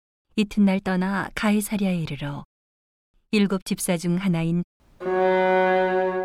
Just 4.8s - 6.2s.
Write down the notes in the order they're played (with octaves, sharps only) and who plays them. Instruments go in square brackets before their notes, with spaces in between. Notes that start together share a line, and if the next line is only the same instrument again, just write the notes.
[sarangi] F#3